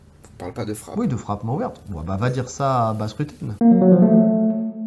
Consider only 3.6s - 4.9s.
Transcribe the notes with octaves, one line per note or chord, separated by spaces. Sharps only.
A#3
F#3
F#3
F3
A3